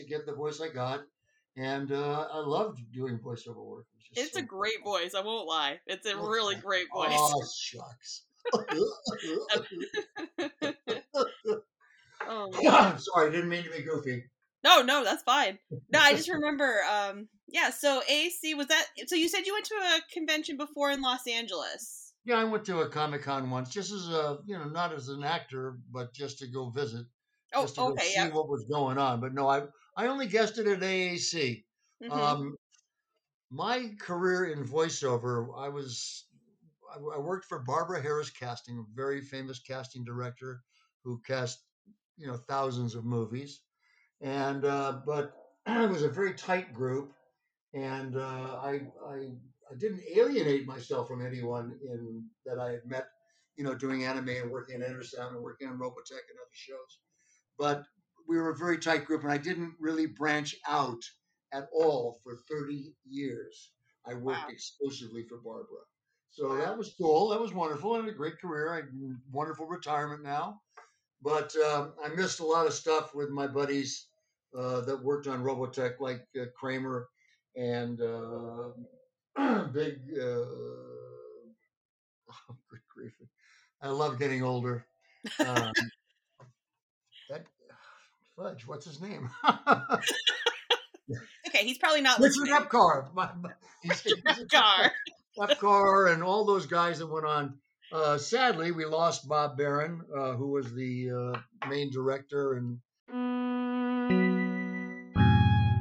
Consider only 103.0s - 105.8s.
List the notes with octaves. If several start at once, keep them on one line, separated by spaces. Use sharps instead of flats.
B3
F#3 B6
F2 G#2 B2 G#5